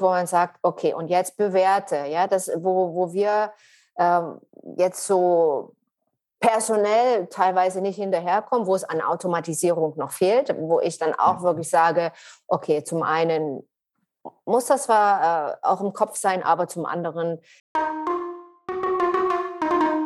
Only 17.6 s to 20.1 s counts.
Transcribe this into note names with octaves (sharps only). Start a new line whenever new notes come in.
D#4
F4
F#4
F#4
F4
F#4
F4
D#4
F4
D#4